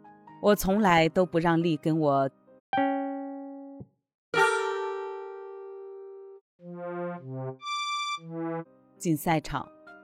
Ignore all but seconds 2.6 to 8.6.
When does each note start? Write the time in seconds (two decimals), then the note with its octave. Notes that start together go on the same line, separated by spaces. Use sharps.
2.73 C#4 G5
4.34 G4 A4 A#4
6.61 F3
7.19 C3
7.62 D6
8.20 E3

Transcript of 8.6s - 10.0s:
进赛场。